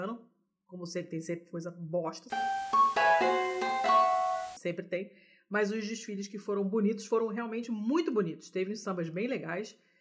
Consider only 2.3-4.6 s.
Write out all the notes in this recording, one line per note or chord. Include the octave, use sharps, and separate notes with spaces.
G5
C#6
B4 C#5 E5 G#5
F#4 C5
C5 G5
E5 F#5 B5 C#6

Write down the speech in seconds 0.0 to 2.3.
ano. Como sempre, tem sempre coisa bosta,